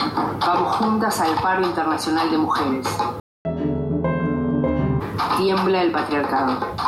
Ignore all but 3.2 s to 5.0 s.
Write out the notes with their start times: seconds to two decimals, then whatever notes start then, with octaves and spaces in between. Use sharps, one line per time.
3.45 E1 E5
3.60 E2 D3
3.75 E1
3.90 E2 D3
4.04 E1 C5
4.20 E2 D3
4.34 E1
4.48 E2 D3
4.64 D2 C5
4.79 C3 G3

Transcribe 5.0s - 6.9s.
Tiembla el patriarcado.